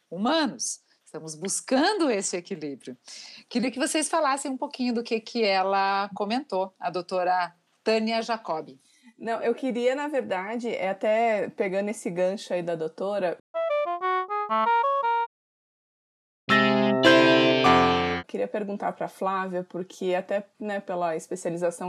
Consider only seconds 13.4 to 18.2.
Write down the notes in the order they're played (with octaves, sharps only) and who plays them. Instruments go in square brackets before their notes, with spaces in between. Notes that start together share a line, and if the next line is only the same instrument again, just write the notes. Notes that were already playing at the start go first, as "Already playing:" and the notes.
[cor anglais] E5
D5
F4
F#4
G#4
A3
A#4
C#5
A#4
[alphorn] C3 [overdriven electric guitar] G#3 [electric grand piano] E6 A6 A#6
[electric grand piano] E4 C5 G6 [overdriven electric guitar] A4 D5
[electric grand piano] F2 F#5 D6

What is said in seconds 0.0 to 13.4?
humanos. Estamos buscando esse equilíbrio. Queria que vocês falassem um pouquinho do que, que ela comentou, a doutora Tânia Jacobi. Não, eu queria, na verdade, é até pegando esse gancho aí da doutora,